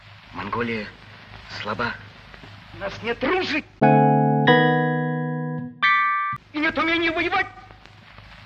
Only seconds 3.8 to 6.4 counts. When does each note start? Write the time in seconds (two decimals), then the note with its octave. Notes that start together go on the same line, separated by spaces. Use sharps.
3.81 D3 A3 C4 F#5 G#5
4.47 D#3 B3 B5 G#6 A#6
5.83 D6 G6 A6 B6 C#7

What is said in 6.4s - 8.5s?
и нет умения воевать.